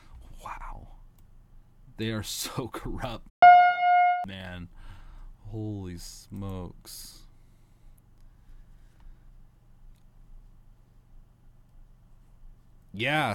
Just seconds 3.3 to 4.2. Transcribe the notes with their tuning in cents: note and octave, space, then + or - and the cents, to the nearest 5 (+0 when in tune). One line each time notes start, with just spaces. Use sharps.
F5 +35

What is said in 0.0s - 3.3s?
Wow. They are so corrupt,